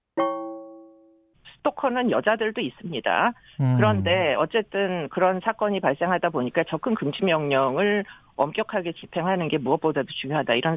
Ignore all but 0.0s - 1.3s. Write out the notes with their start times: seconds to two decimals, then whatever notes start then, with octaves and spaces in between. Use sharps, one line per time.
0.17 E4 C#5 G5 C#6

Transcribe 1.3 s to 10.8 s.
스토커는 여자들도 있습니다. 음. 그런데 어쨌든 그런 사건이 발생하다 보니까 접근 금지 명령을 엄격하게 집행하는 게 무엇보다도 중요하다 이런